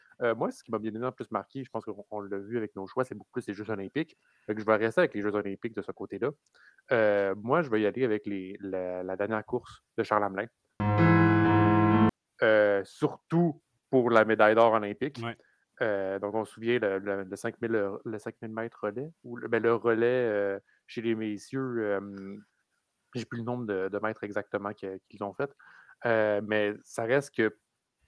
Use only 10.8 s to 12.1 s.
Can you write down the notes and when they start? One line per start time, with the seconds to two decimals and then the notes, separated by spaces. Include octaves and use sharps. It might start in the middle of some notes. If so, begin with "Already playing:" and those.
Already playing: G#2
10.98 E3
11.44 G#2
11.91 A3